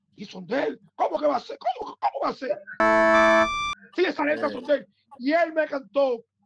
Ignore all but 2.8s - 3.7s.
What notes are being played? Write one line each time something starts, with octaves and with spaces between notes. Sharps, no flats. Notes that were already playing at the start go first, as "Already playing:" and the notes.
Already playing: A3 E4 A4
D6